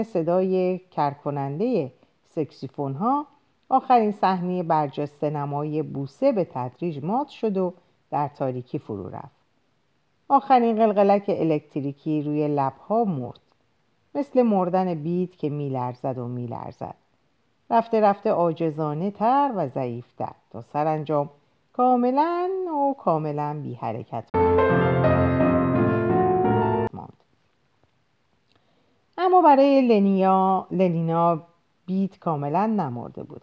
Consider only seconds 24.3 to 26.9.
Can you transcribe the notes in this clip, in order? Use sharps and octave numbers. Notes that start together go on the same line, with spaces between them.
F2 A4
C5
C3 F3
F5
F2 D#5
C3 F3 D#5
A2 F4
F3 F#4
A2 A#4
A5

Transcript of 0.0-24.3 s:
صدای کرکننده سکسیفون ها آخرین صحنه برجسته نمایی بوسه به تدریج مات شد و در تاریکی فرو رفت. آخرین قلقلک الکتریکی روی لبها مرد. مثل مردن بید که میلرزد و میلرزد. رفته رفته آجزانه تر و ضعیفتر تا سرانجام کاملا و کاملا بی حرکت